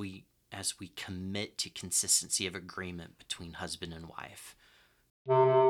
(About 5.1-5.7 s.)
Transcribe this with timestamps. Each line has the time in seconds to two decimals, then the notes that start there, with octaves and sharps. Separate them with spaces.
5.28 C3
5.45 C3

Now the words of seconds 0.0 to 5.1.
we as we commit to consistency of agreement between husband and wife,